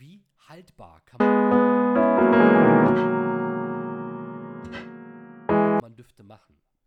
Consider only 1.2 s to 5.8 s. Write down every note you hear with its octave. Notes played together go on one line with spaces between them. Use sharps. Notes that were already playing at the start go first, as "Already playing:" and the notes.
Already playing: G#3 B3
G#3 B3
C#4 E4
F#3 A#3
A#3
E3 G#3
E3
B2 D#3
F#3 A#3
E3 G#3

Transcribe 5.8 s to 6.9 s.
man Düfte machen?